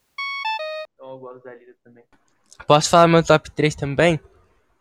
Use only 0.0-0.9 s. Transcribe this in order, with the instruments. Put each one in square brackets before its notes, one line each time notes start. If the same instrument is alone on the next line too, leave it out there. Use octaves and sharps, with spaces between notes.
[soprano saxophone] C#6
A5
D#5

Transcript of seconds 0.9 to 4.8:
Então eu gosto da Lina também. Posso falar meu top 3 também?